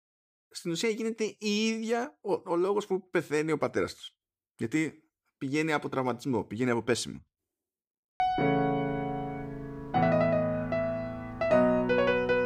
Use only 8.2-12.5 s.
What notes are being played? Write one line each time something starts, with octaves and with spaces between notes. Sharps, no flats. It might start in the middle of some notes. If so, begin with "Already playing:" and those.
Already playing: F#5
C#3 E3 A3 C#4
A2 E3 B3 F#5
E5
D#5
E5
D#5
E5
E5
B2 F#3 B3 D#5
B4
C#5
B4
B4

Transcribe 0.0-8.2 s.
στην ουσία γίνεται η ίδια ο, ο λόγος που πεθαίνει ο πατέρας τους. γιατί πηγαίνει από τραυματισμό, πηγαίνει από πέσιμο.